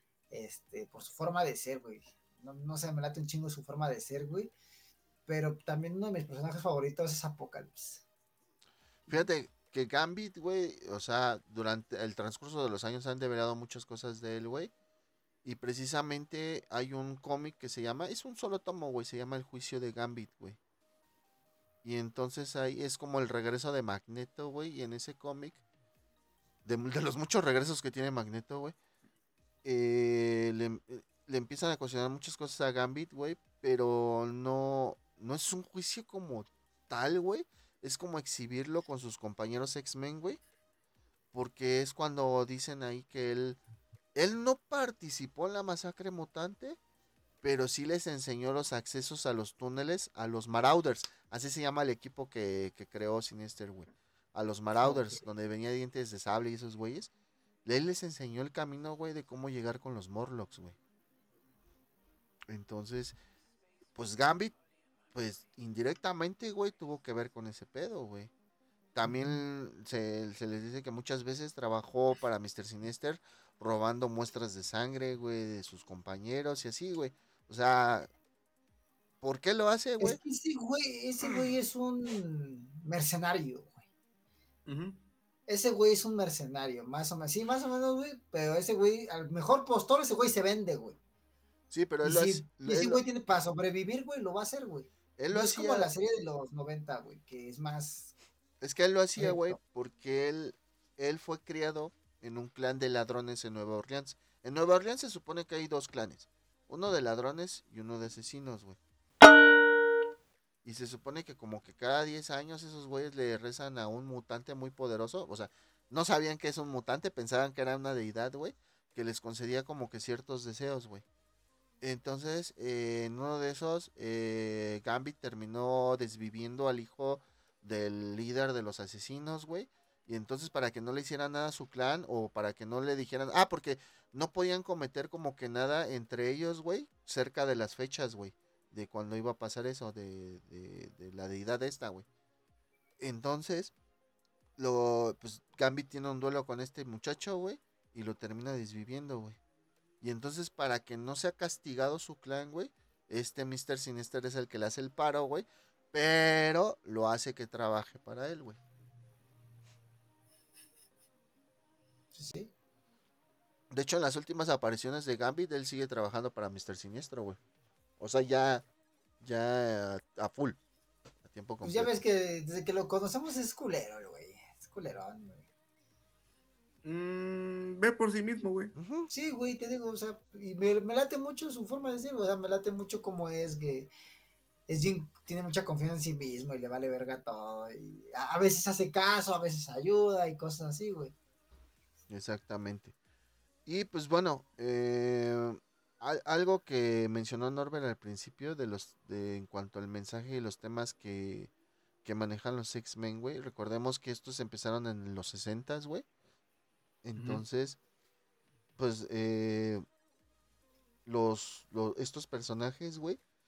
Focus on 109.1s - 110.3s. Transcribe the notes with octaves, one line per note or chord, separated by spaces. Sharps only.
D4 A#4 D#5 F#6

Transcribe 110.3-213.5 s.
Y se supone que como que cada 10 años esos güeyes le rezan a un mutante muy poderoso, o sea, no sabían que es un mutante, pensaban que era una deidad, güey, que les concedía como que ciertos deseos, güey. Entonces, eh, en uno de esos, eh, Gambit terminó desviviendo al hijo del líder de los asesinos, güey. Y entonces para que no le hicieran nada a su clan o para que no le dijeran, ah, porque no podían cometer como que nada entre ellos, güey, cerca de las fechas, güey, de cuando iba a pasar eso, de, de, de la deidad esta, güey. Entonces, lo, pues Gambit tiene un duelo con este muchacho, güey, y lo termina desviviendo, güey. Y entonces para que no sea castigado su clan, güey, este Mr. Sinister es el que le hace el paro, güey, pero lo hace que trabaje para él, güey. Sí, sí. De hecho, en las últimas apariciones de Gambit, él sigue trabajando para Mr. Siniestro, güey. O sea, ya, ya a full, a tiempo Pues ya completo. ves que desde que lo conocemos es culero, güey. Es culerón, güey. Mm, ve por sí mismo, güey. Sí, güey, te digo, o sea, y me, me late mucho su forma de ser, o sea, me late mucho como es que es bien, tiene mucha confianza en sí mismo y le vale verga todo. Y a, a veces hace caso, a veces ayuda y cosas así, güey. Exactamente. Y pues bueno, eh, al- algo que mencionó Norbert al principio de los de en cuanto al mensaje y los temas que, que manejan los X-Men, güey. Recordemos que estos empezaron en los 60 güey. Entonces, pues eh, los, los estos personajes, güey,